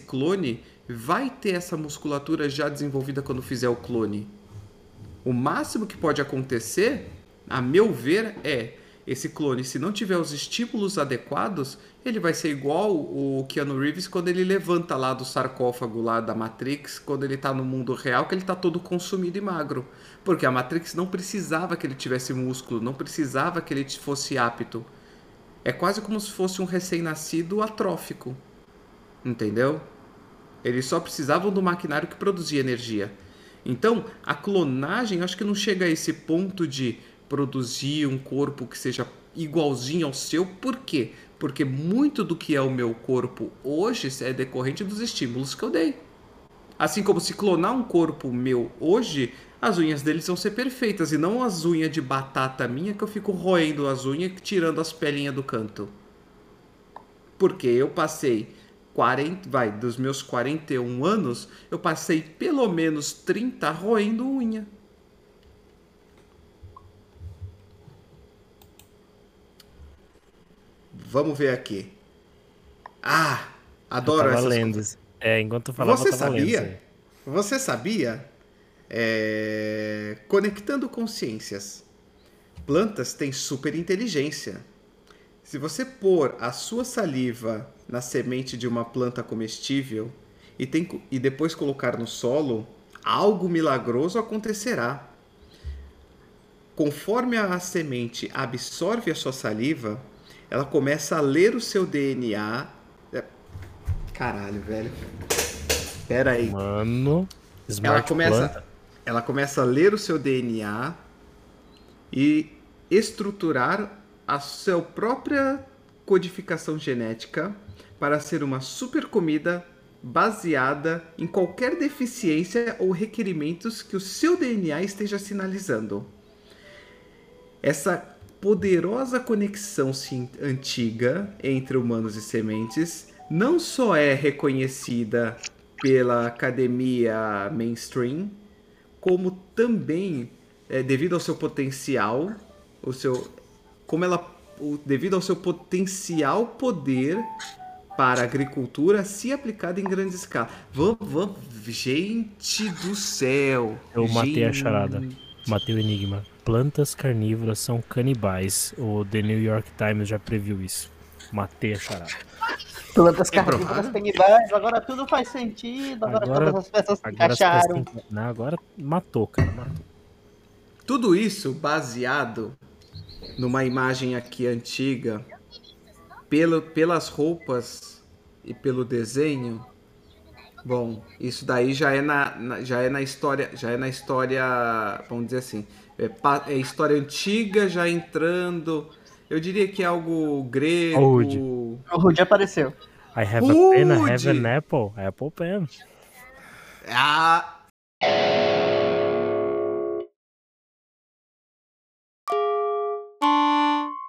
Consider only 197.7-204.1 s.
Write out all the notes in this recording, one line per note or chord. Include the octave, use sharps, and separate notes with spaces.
F4 G#4 C5 D5 E5 F#5
G#4 F5 D6
D4 C6 C#6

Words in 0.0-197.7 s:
clone vai ter essa musculatura já desenvolvida quando fizer o clone? O máximo que pode acontecer, a meu ver, é esse clone, se não tiver os estímulos adequados, ele vai ser igual o Keanu Reeves quando ele levanta lá do sarcófago lá da Matrix, quando ele tá no mundo real, que ele tá todo consumido e magro. Porque a Matrix não precisava que ele tivesse músculo, não precisava que ele fosse apto. É quase como se fosse um recém-nascido atrófico. Entendeu? Eles só precisavam do maquinário que produzia energia. Então, a clonagem, acho que não chega a esse ponto de produzir um corpo que seja igualzinho ao seu. Por quê? Porque muito do que é o meu corpo hoje é decorrente dos estímulos que eu dei. Assim como se clonar um corpo meu hoje, as unhas deles vão ser perfeitas e não as unhas de batata minha que eu fico roendo as unhas tirando as pelinhas do canto. Porque eu passei 40, vai, dos meus 41 anos, eu passei pelo menos 30 roendo unha. Vamos ver aqui. Ah, adoro essas lendo. coisas. É, enquanto eu falava, Você tava lendo sabia? Você sabia? É, Conectando consciências. Plantas têm super inteligência. Se você pôr a sua saliva na semente de uma planta comestível e, tem, e depois colocar no solo, algo milagroso acontecerá. Conforme a semente absorve a sua saliva, ela começa a ler o seu DNA. É, Caralho, velho. Pera aí. Mano, Smart Ela começa, Planta. ela começa a ler o seu DNA e estruturar a sua própria codificação genética para ser uma super comida baseada em qualquer deficiência ou requerimentos que o seu DNA esteja sinalizando. Essa poderosa conexão antiga entre humanos e sementes não só é reconhecida pela academia mainstream, como também é, devido ao seu potencial, o seu, como ela, devido ao seu potencial poder para a agricultura se aplicada em grande escala. Vamos, vamos, gente do céu! Eu matei gente. a charada. Matei o enigma. Plantas carnívoras são canibais. O The New York Times já previu isso. Matei a charada. Plantas É carnívoras canibais, agora tudo faz sentido, agora, Agora- todas as peças se encaixaram. pessoas- Não, agora matou, cara. Matou. Tudo isso baseado numa imagem aqui antiga, pelo, pelas roupas e pelo desenho. Bom, isso daí já é na, na- já é na história, já é na história, vamos dizer assim, é, é história antiga já entrando. Eu diria que é algo grego. Rude. O Rudy apareceu. I have a pen, I have Rude. an apple. Apple pen. Ah,